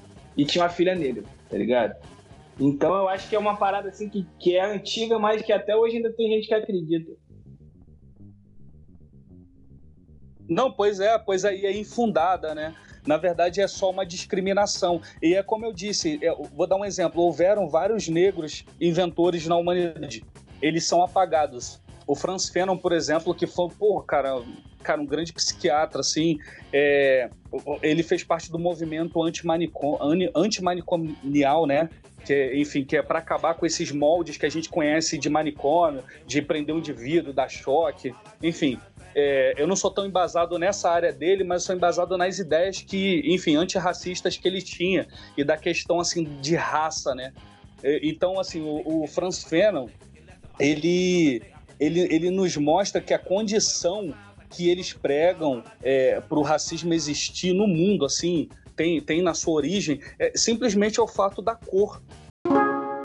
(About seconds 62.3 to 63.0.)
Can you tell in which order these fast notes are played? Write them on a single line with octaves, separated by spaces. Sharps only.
F4 C#4 G#4